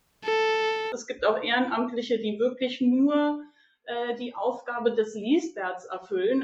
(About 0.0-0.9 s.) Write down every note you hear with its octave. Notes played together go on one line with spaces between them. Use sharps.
A4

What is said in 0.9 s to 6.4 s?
Es gibt auch Ehrenamtliche, die wirklich nur äh, die Aufgabe des Liesberts erfüllen.